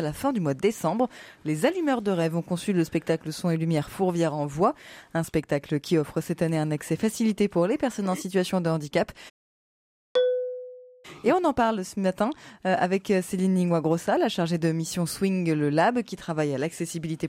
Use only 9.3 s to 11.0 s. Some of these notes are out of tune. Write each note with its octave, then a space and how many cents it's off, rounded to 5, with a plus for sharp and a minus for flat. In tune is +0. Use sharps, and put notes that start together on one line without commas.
B4 +25